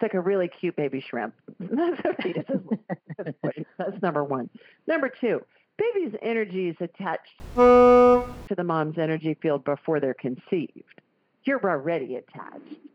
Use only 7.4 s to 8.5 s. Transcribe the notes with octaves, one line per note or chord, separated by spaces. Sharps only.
B3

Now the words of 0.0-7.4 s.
like a really cute baby shrimp. That's what fetuses look like. That's number one. Number two, baby's energy is attached